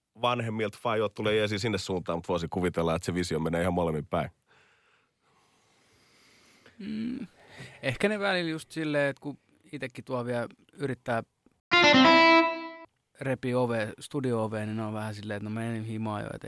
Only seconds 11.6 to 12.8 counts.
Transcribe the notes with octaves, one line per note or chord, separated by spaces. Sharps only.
F4
D4
C4
E4